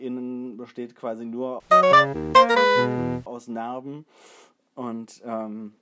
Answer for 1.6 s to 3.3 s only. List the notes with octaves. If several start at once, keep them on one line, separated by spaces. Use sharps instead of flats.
F#3 D#5
C#5
C#3 D5
D#2
A#3 C5
A#4
G#3 B4
B2
E2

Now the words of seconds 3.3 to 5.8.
aus Narben. Und ähm,